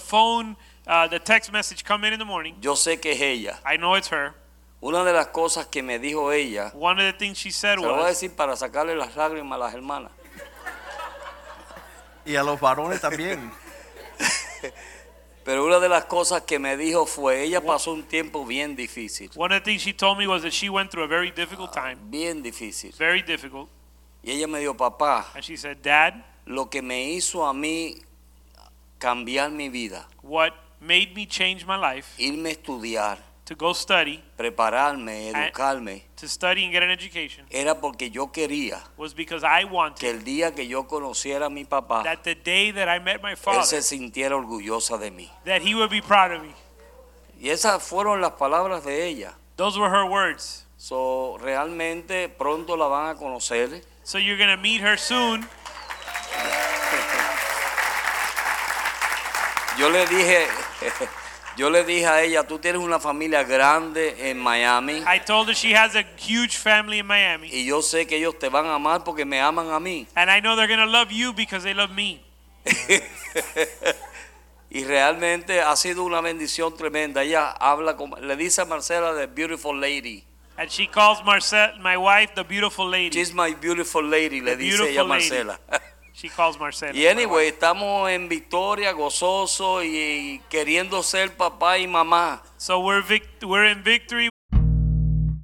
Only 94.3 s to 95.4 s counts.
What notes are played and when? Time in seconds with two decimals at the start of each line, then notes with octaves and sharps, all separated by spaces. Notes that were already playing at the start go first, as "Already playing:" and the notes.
94.52 A#1 D#3